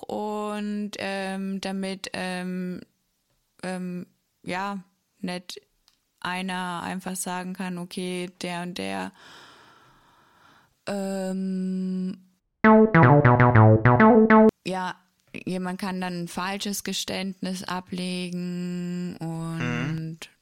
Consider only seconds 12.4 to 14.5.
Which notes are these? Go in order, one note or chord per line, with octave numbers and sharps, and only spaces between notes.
A3
E3
B2
D3
B2
B2
A2
B2
A3
B3
A3
A3